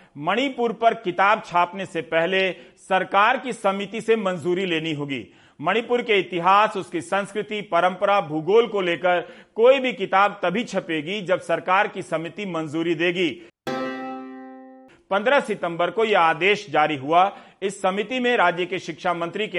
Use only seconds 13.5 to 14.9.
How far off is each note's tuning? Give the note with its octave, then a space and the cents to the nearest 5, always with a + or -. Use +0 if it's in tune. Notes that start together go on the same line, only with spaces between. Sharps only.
C4 +0 G4 +0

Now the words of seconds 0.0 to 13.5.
मणिपुर पर किताब छापने से पहले सरकार की समिति से मंजूरी लेनी होगी। मणिपुर के इतिहास, उसकी संस्कृति, परंपरा, भूगोल को लेकर कोई भी किताब तभी छपेगी जब सरकार की समिति मंजूरी देगी।